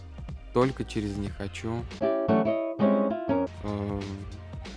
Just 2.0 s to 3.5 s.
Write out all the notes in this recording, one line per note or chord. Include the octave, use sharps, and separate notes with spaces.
C#4 E4 G4 D5
E3 F#3 A3 C#4 D4 F#4
E4 C#5 D#5
G3 G#3 C4 C#4 D#4 E4
E4 F4
F2 C#4 A#4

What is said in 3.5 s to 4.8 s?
Э,